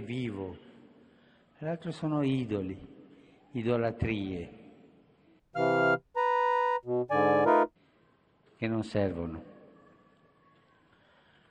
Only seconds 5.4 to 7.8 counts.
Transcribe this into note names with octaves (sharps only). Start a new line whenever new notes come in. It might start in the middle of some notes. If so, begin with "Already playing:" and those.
C3 E3 F5 F6
B4 A#5
B2
G#2 D3 D5 G#5
A3 D#4 F4 A#4 B4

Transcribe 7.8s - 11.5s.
che non servono.